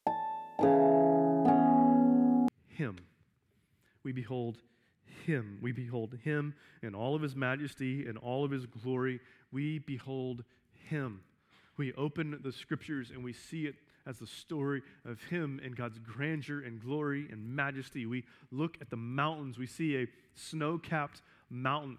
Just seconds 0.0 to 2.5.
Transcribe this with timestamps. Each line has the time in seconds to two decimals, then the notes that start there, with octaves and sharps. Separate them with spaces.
0.07 A5
0.59 C#3 E3 A5
1.45 B3 C#4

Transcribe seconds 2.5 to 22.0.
Him. We behold Him. We behold Him in all of His majesty and all of His glory. We behold Him. We open the scriptures and we see it as the story of Him and God's grandeur and glory and majesty. We look at the mountains, we see a snow capped mountain,